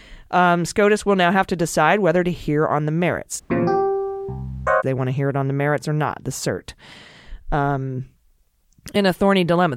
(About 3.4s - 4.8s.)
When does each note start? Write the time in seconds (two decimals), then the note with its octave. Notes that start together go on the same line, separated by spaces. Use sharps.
3.50 E2 A#2 C#3 F3
3.67 G4
4.28 C2
4.67 C5 C#5 D#5 F5 F#5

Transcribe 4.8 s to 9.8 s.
They want to hear it on the merits or not, the cert. Um, in a thorny dilemma.